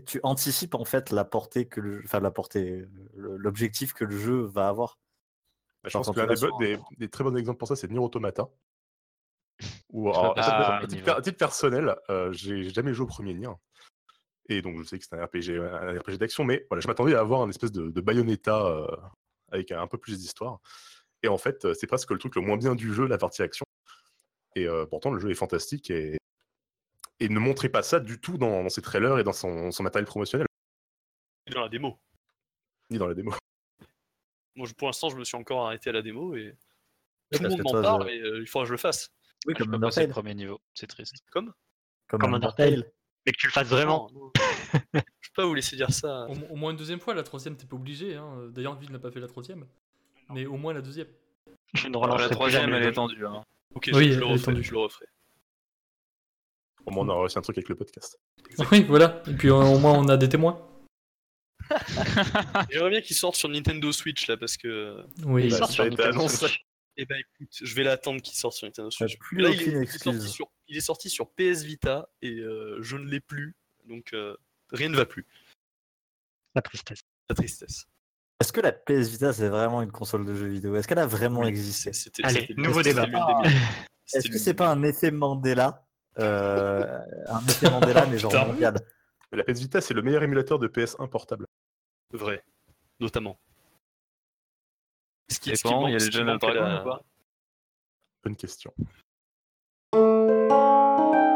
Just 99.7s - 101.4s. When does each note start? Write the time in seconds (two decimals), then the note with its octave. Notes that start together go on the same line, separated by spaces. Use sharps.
99.93 A3
100.28 C5
100.50 C#4
100.98 D#4
101.13 G5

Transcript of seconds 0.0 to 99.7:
Tu anticipes en fait la portée que le, enfin la portée, l'objectif que le jeu va avoir. Bah, je pense que l'un des, des, des, très bons exemples pour ça, c'est Nier Automata. Ou alors, ah, à, titre, à, titre, personnel, euh, j'ai jamais joué au premier Nier. Et donc je sais que c'est un RPG, un RPG d'action, mais voilà, je m'attendais à avoir un espèce de, de Bayonetta euh, avec un peu plus d'histoire. Et en fait, c'est presque le truc le moins bien du jeu, la partie action. Et euh, pourtant, le jeu est fantastique et et ne montrait pas ça du tout dans, dans ses trailers et dans son, son, matériel promotionnel. Ni dans la démo. Ni dans la démo. Moi, pour l'instant, je me suis encore arrêté à la démo et tout le monde m'en parle, mais euh, il faudra que je le fasse. Oui, comme je passer le premier niveau, c'est triste. Comme Comme, comme Undertale. Mais que tu le fasses vraiment. Non, je peux pas vous laisser dire ça. Au, au moins une deuxième fois, la troisième, t'es pas obligé. Hein. D'ailleurs, Vide n'a pas fait la troisième. Mais au moins la deuxième. La troisième, elle est tendue. Hein. Ok, oui, je, je, le referai, je le referai. Au moins, on aura réussi un truc avec le podcast. Oui, voilà. Et puis, au moins, on a des témoins. J'aimerais bien qu'il sorte sur Nintendo Switch, là, parce que. Oui, il sort sur Nintendo Switch. Eh ben, écoute, je vais l'attendre qu'il sorte sur Nintendo Switch. Là, il est, il, est sorti sur, il est, sorti sur, PS Vita et euh, je ne l'ai plus. Donc, euh, rien ne va plus. La tristesse. La tristesse. Est-ce que la PS Vita, c'est vraiment une console de jeux vidéo? Est-ce qu'elle a vraiment oui, existé? Allez, nouveau débat. Ah. Est-ce que c'est pas un effet Mandela? Euh, un effet Mandela, mais genre mondial. La PS Vita, c'est le meilleur émulateur de PS1 portable. Vrai, notamment. Ce qui est il y a les jeunes Dragon ou pas? Bonne question.